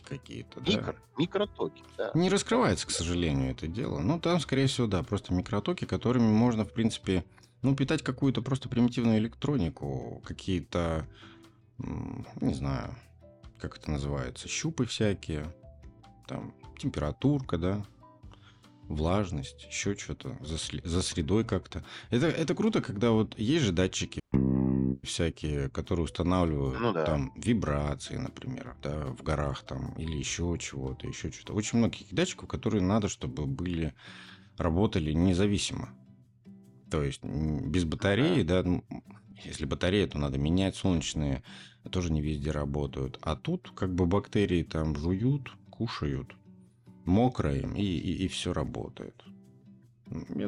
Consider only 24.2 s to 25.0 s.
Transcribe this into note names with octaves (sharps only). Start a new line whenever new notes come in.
C2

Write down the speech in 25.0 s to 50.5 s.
всякие, которые устанавливают ну, да. там вибрации, например, да, в горах там, или еще чего-то, еще что-то. Очень много датчиков, которые надо, чтобы были, работали независимо. То есть без батареи, да, если батарея, то надо менять солнечные, тоже не везде работают. А тут как бы бактерии там жуют, кушают, мокрое им, и, и, и все работает. Я